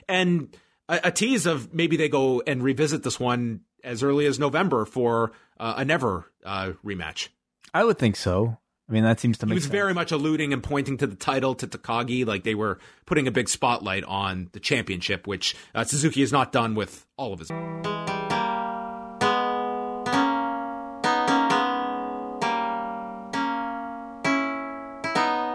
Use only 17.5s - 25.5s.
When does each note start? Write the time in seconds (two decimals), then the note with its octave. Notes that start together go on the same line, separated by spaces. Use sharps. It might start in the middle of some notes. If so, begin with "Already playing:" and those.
Already playing: E3 G3
17.84 G#3
18.07 G3
18.30 G3 A#3
19.21 G#3 B3
20.06 B3
20.13 A#3 C#4
21.04 B3 D#4
21.27 A#3 C#4
21.50 G#3 B3
22.42 G3 A#3
23.33 A#3 C#4
24.24 C#4 E4
25.04 E4
25.15 B3 D#4